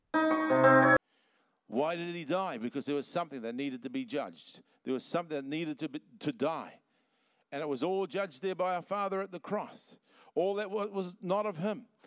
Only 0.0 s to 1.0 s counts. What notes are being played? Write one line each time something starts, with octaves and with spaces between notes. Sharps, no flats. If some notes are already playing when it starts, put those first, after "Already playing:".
D#4
C#6
C3
C4
C#5